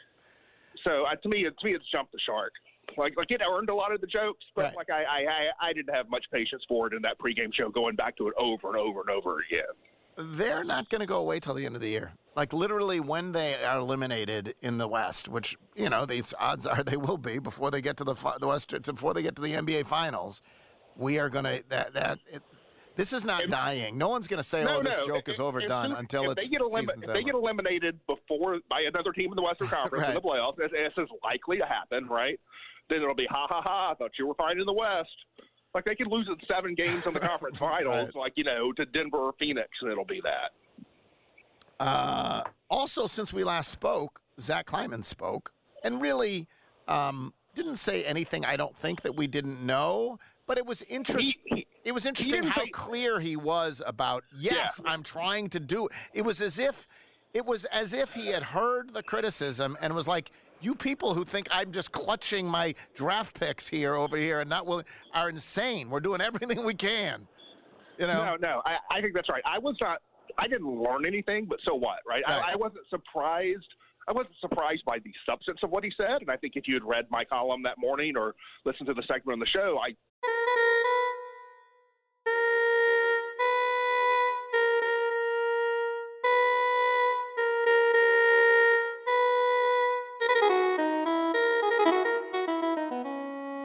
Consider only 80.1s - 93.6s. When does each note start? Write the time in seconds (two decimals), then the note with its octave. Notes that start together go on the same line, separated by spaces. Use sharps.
80.23 B4
80.27 A#4
80.47 B4
80.56 A#4
80.84 B4
82.27 A#4
83.40 B4
84.53 A#4
84.82 A#4
85.11 A#4
86.24 B4
87.37 A#4
87.66 A#4
87.94 A#4
89.07 B4
90.21 A#4
90.29 B4
90.35 A#4
90.42 G#4
90.50 F#4
90.78 D#4
91.05 E4
91.34 A#4
91.62 G#4
91.71 A#4
91.79 G#4
91.86 E4
91.91 F#4
92.05 A#4
92.33 F#4
92.48 E4
92.62 E4
92.76 D#4
92.91 B3
93.05 C#4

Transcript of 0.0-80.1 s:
so uh, to me, to me, it's jumped the shark. Like, like it earned a lot of the jokes, but Right. like I, I, I, I didn't have much patience for it in that pregame show, going back to it over and over and over again. They're not going to go away till the end of the year. Like literally, when they are eliminated in the West, which you know these odds are they will be before they get to the the West before they get to the NBA Finals. We are going to that that. It, this is not dying. No one's going to say, "Oh, this joke is If- if- overdone" if- until if it's they get if they get eliminated before by another team in the Western Conference in the playoffs, as, as is likely to happen, right? Then it'll be ha ha ha. I thought you were fine in the West. Like they could lose in seven games in the conference finals, Right. like you know, to Denver or Phoenix, and it'll be that. Uh, also, since we last spoke, Zach Kleiman spoke and really um, didn't say anything. I don't think that we didn't know, but it was interesting. It was interesting how clear he was about. Yes, Yeah. I'm trying to do. It was as if it was as if he had heard the criticism and was like, "You people who think I'm just clutching my draft picks here over here and not willing are insane. We're doing everything we can." You know. No, no, I, I think that's right. I was not. I didn't learn anything, but so what, right? Right. I, I wasn't surprised. I wasn't surprised by the substance of what he said, and I think if you had read my column that morning or listened to the segment on the show, I